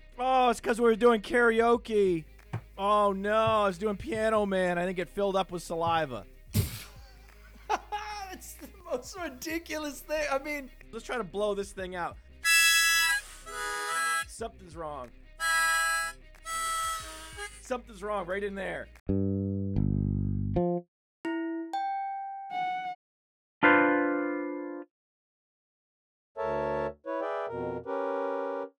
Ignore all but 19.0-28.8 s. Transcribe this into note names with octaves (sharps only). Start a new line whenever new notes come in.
G2
G1
F3
E4
G5
F#5
D4 F4 B4 C5
D2 A4 A#4 C#5 E5 A5
E4 B4 C#5
G#4 B4 D5 E5 G5
F2 B2 A#4
C#4 G4 A#4 B4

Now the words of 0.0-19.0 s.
Oh, it's because we were doing karaoke. Oh, no, I was doing Piano Man. I think it filled up with saliva. it's the most ridiculous thing. I mean, Let's try to blow this thing out. Something's wrong. Something's wrong right in there.